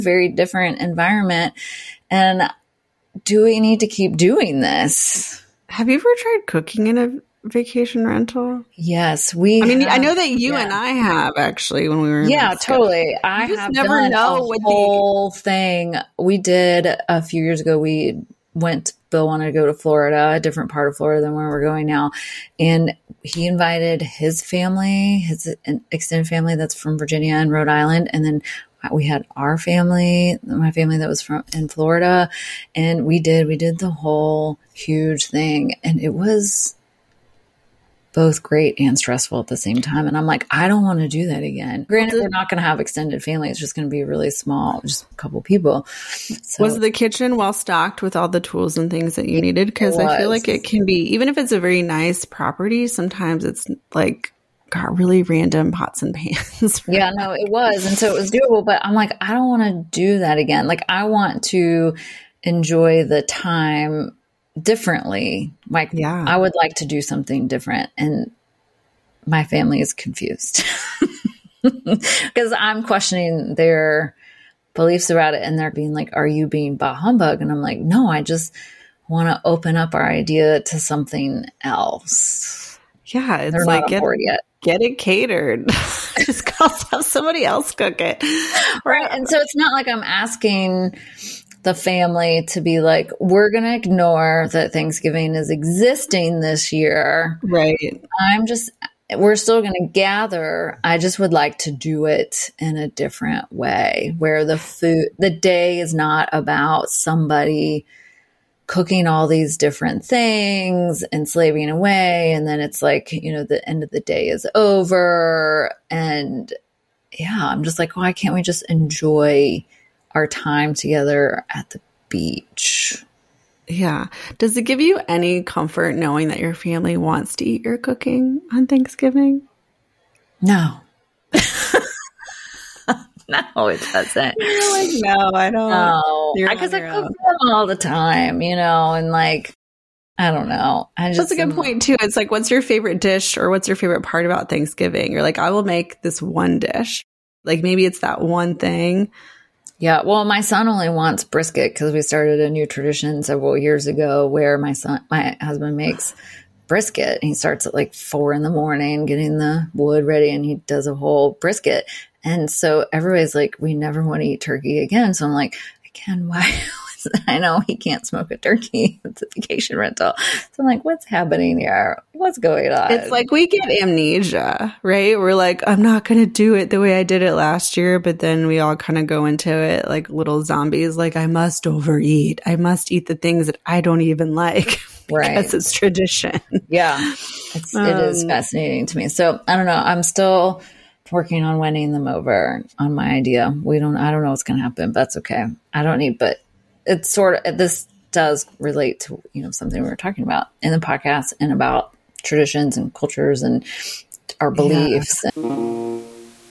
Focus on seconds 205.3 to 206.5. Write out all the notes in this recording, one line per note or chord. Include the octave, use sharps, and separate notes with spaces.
D#3
A#2
C#3
A#2